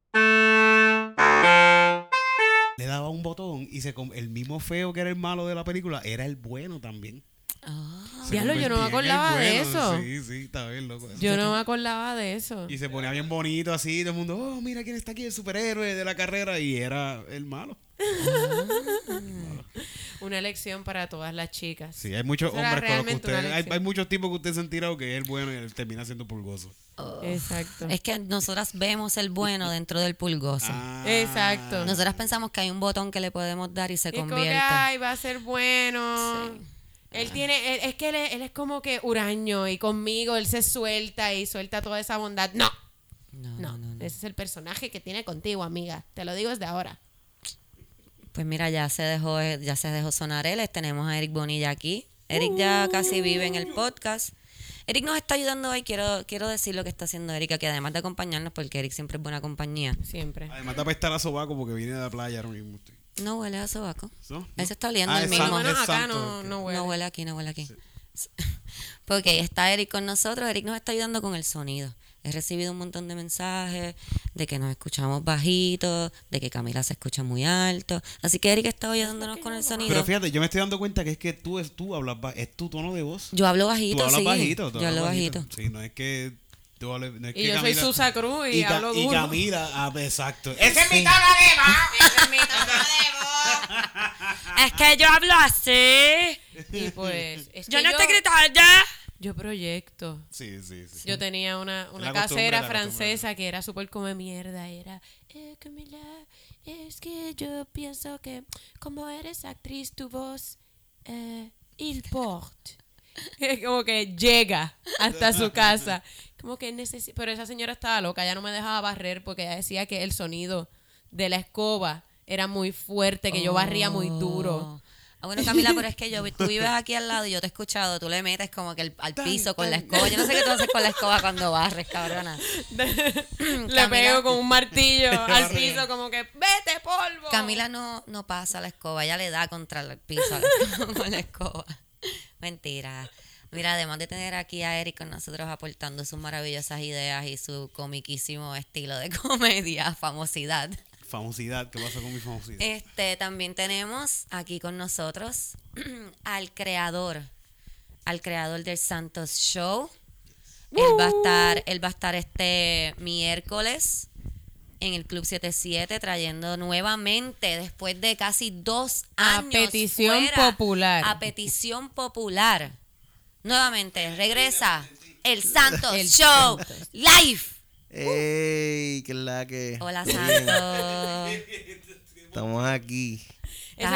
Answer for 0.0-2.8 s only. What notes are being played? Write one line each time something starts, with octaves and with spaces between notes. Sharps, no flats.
A3
D2
F3
C5
A4